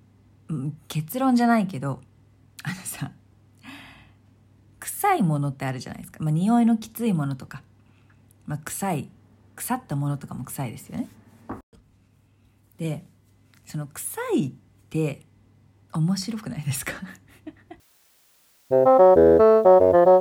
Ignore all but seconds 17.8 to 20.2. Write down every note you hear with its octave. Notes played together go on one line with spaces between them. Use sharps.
C3
C4
F#3
E2
A3
F#3
F#2
F3
F#3